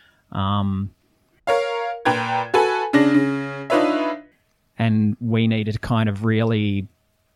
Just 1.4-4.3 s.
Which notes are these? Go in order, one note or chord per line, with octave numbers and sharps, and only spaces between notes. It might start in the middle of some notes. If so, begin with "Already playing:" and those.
A#4 C#5 F5
A#2 B4 G5 A#5 G#6
F#4 A4 B4 G#5
C#3 D4 A#6
C#3
D4 D#4 F4 B4 C#5 E5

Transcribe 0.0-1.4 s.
Um,